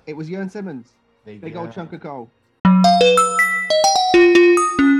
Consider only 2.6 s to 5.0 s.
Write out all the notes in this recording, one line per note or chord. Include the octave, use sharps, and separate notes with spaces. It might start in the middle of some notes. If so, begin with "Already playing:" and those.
F#3
F5
B4
E6
B6
D#5
G5
F#5
F4
F4
D#6
C#4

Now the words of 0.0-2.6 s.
it was Jörn Simmons, Big, big uh, old chunk of coal,